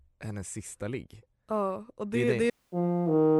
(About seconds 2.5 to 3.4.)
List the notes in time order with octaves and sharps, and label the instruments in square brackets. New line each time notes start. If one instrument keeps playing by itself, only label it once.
[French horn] F3
D#3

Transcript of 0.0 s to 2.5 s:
hennes sista ligg. Ja, och det, Det är det, det.